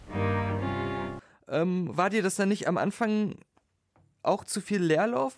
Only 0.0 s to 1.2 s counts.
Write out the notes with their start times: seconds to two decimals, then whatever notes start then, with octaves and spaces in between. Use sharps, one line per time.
0.09 G2 D#3 G3 A#3 D#4
0.60 C3 G3 C#4 F4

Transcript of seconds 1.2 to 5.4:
Ähm, war dir das dann nicht am Anfang auch zu viel Leerlauf?